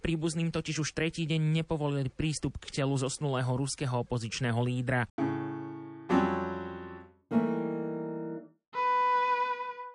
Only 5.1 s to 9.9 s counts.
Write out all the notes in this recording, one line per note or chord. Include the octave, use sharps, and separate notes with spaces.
A2 C#3
F2 F#3 G3 C4 C#4
E3 G3 A3 A#3 D#4
B4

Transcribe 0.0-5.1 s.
Príbuzným totiž už tretí deň nepovolili prístup k telu zosnulého ruského opozičného lídra.